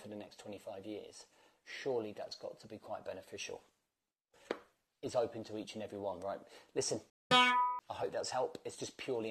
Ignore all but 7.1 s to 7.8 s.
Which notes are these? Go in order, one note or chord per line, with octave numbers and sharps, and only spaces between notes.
B3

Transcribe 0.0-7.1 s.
for the next 25 years, surely that's got to be quite beneficial. It's open to each and every one, right? Listen,